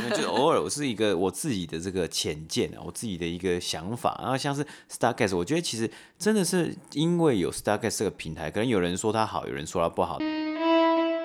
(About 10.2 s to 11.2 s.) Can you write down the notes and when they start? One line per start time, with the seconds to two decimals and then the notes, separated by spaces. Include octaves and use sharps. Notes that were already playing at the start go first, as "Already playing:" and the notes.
Already playing: D#4
10.57 E4